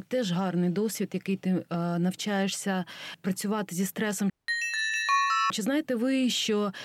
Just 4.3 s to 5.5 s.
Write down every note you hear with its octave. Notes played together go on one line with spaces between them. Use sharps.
A#6
E7
A6
E7
C#6
E6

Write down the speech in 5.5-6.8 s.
Чи знаєте ви, що